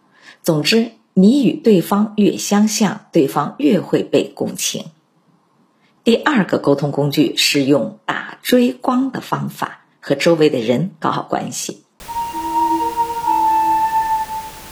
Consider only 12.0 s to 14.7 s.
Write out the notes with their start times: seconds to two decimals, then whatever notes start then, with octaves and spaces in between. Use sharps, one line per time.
12.09 A#5
12.33 E4
12.80 A#4
13.25 E4 A5